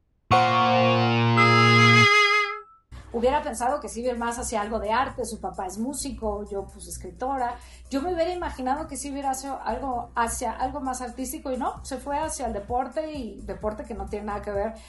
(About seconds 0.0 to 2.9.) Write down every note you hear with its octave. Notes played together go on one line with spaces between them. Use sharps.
A#2 F4 C5 F#5 C#6
G#4 E6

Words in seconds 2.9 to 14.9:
hubiera pensado que sí iba más hacia algo de arte, su papá es músico, yo pues escritora. Yo me hubiera imaginado que sí hubiera hecho algo hacia algo más artístico y no, se fue hacia el deporte y deporte que no tiene nada que ver